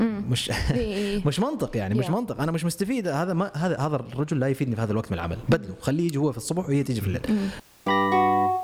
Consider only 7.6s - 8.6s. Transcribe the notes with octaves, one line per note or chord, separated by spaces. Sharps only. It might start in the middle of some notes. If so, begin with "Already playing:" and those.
G2 G4 B5 A#6
F#4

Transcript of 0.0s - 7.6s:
مش. مش منطق يعني مش. منطق. أنا مش مستفيد. هذا ما هذا هذا الرجل لا يفيدني في هذا الوقت من العمل. بدله خليه يجي هو في الصبح وهي تيجي في الليل.